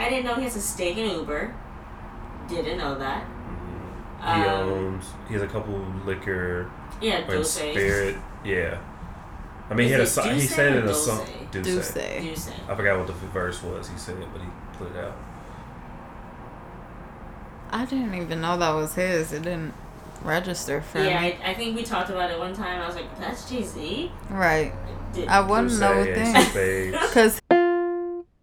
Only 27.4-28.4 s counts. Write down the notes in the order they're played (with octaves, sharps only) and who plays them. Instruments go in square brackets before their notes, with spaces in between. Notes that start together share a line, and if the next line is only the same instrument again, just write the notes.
[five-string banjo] F4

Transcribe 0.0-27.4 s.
I didn't know he has a stake in Uber. Didn't know that. He Um, owns. He has a couple liquor Yeah, or Dulce. spirit. Yeah. I mean, he had a song. He said it in a song. Dulce. Deuce. Dulce. I forgot what the verse was. He said it, but he put it out. I didn't even know that was his. It didn't register for Yeah, me. I, I think we talked about it one time. I was like, that's Jay Z? Right. I wouldn't Dulce, know a Ace thing. Because